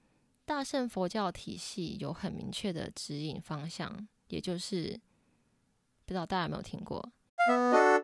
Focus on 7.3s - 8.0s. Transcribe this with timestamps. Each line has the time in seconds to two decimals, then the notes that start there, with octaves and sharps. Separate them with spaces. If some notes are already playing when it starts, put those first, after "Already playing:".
7.39 F5
7.48 B3 E5
7.72 D4 F#4 A4 D#5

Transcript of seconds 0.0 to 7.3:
大乘佛教体系有很明确的指引方向，也就是不知道大家有没有听过